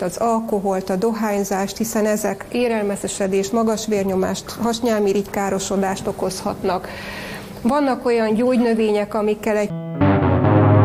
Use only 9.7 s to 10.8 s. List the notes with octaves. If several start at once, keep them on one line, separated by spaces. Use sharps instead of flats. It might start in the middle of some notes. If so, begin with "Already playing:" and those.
Already playing: E3
C#3
G2 D3
C3
F#2 B2
C3
G#2 D3
C#3
C3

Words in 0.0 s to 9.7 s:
az alkoholt, a dohányzást, hiszen ezek érelmeszesedést, magas vérnyomást, hasnyálmirigy okozhatnak. Vannak olyan gyógynövények, amikkel egy